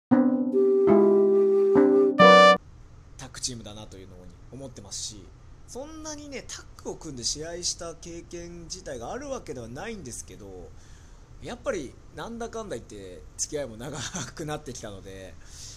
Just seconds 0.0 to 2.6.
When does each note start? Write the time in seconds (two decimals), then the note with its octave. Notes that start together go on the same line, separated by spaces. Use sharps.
0.11 B3 C4 D4
0.53 G4
0.87 G#3 E4 F4
1.76 C4 D4
2.20 F#3 A#4 B4 D5 F#5